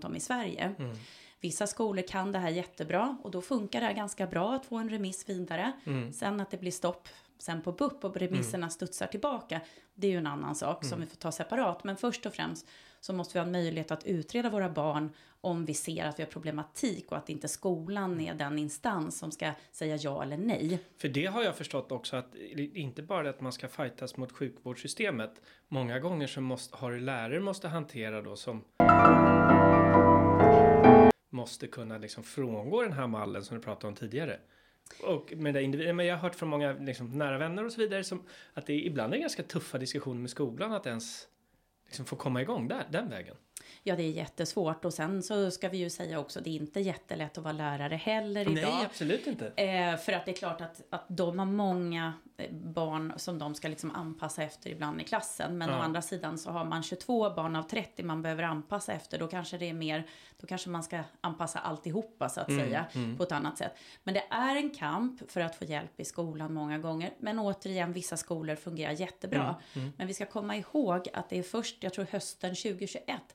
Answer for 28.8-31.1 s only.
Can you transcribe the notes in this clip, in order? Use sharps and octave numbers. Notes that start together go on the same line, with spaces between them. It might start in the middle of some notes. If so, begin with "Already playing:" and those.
Already playing: G2 E3 B3 F5 B5
E6
D6
G2 E3 B3 E6
F6
G2 E3 B3 E6
D6
G2 E3 B3 B5
E2 B2 A3 F5
E2 B2 A3 G5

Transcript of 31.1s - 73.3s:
måste kunna liksom frångå den här mallen som du pratade om tidigare. Och med det individer, men jag har hört från många liksom, nära vänner och så vidare som att det ibland är ganska tuffa diskussioner med skolan att ens liksom, få komma igång där, den vägen. Ja, det är jättesvårt och sen så ska vi ju säga också, det är inte jättelätt att vara lärare heller idag. Nej, absolut inte. Eh, för att det är klart att, att de har många eh, barn som de ska liksom anpassa efter ibland i klassen. Men Ja. å andra sidan så har man 22 barn av 30 man behöver anpassa efter. Då kanske det är mer, då kanske man ska anpassa alltihopa så att säga på ett annat sätt. Men det är en kamp för att få hjälp i skolan många gånger. Men återigen, vissa skolor fungerar jättebra. Men vi ska komma ihåg att det är först, jag tror hösten 2021,